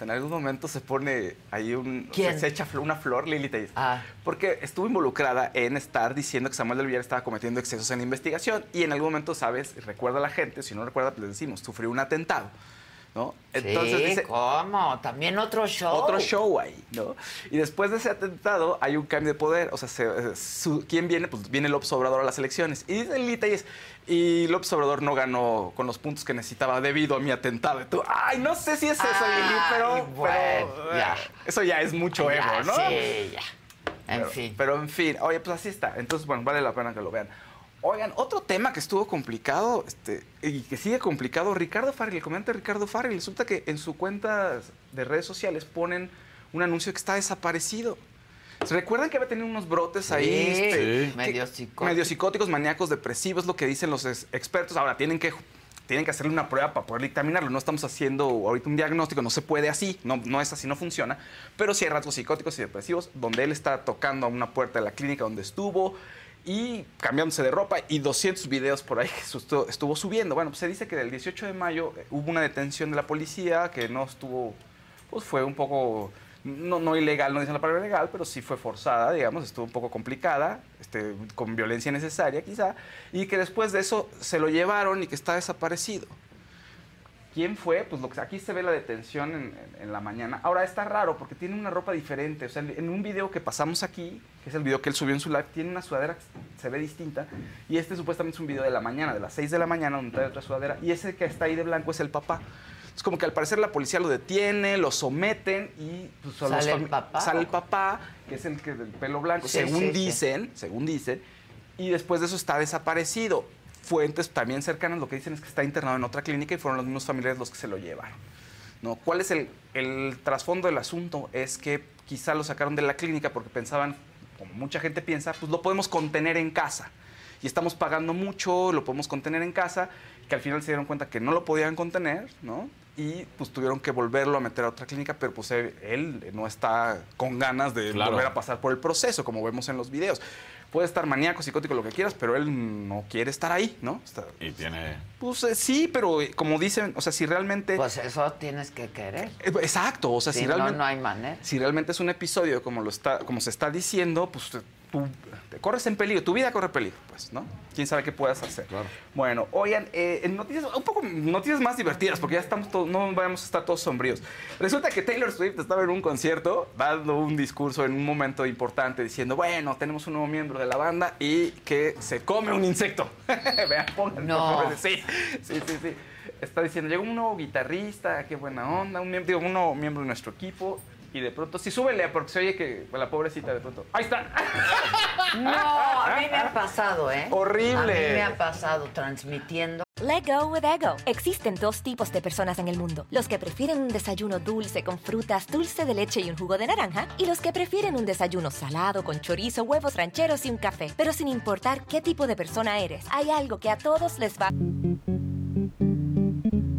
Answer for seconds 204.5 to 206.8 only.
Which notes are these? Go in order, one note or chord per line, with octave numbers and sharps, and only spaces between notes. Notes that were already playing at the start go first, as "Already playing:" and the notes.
Already playing: F#2 C#3
F3
F3
F#2 C#3 F#3
G3
F2 D3 G3
G3
A3
E2 C#3 G#3